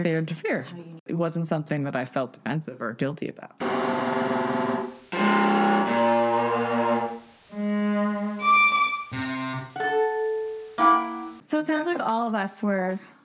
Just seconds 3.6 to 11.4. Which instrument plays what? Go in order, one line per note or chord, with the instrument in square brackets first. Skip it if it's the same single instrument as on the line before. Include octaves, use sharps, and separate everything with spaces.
[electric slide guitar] B3 F#4 G4 C5
[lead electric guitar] F3 G#3
A#2
[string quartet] G#3
D6
[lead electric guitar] C3
[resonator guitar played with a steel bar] A4 F#5
A#3 E4 F#5 G5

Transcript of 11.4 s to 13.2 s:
So it sounds like all of us were